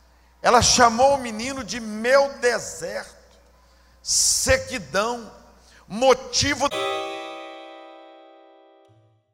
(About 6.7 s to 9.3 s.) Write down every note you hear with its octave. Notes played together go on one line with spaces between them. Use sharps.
E4 G4 B4 C#5 D#5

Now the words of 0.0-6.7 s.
Ela chamou o menino de meu deserto, sequidão, motivo